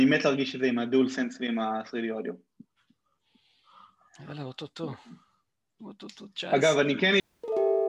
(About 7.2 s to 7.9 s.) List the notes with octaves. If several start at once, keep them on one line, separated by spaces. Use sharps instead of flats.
G4 A4 A#4 E5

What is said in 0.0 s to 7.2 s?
מת להרגיש את זה עם הדול סנס ועם ה-3D אודיו. יאללה, אוטוטו. אגב, אני כן